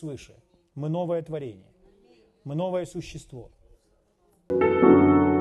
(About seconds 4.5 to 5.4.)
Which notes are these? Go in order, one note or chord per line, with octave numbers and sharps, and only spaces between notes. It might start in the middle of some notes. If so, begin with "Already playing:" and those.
Already playing: F#2 F#3 B4
A4
F#2 D3 F#3 F#4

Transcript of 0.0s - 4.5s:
свыше, мы новое творение, мы новое существо–